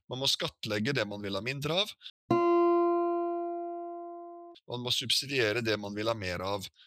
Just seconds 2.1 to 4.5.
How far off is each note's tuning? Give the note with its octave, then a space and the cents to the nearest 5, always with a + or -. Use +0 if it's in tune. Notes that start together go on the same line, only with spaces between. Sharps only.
F4 -25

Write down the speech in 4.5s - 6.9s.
man må subsidiere det man vil ha mer av.